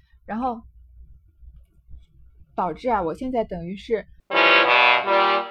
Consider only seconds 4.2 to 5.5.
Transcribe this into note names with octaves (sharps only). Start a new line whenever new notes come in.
E3 F3 G3 C#4
G2 B2
A#2 G3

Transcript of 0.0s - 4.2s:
然后导致啊，我现在等于是。